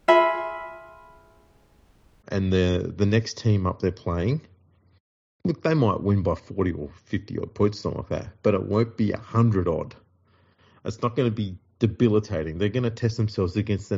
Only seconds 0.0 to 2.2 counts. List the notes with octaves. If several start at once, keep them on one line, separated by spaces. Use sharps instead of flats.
F4 G#4 E5 B5